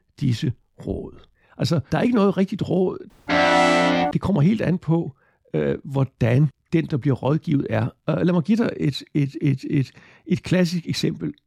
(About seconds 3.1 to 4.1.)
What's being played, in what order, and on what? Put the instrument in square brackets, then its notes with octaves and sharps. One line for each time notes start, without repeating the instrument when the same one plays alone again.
[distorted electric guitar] F2 [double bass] D4 [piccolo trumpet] E5 [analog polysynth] F#5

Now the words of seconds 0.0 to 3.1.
disse råd? Altså, der er ikke noget rigtigt råd.